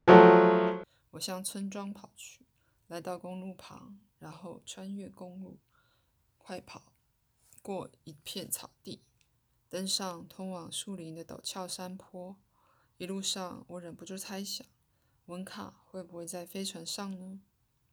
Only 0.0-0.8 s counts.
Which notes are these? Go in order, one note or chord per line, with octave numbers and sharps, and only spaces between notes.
F3 F#3 A3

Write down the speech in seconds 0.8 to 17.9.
我向村庄跑去，来到公路旁，然后穿越公路，快跑过一片草地，登上通往树林的陡峭山坡。一路上，我忍不住猜想，文卡会不会在飞船上呢？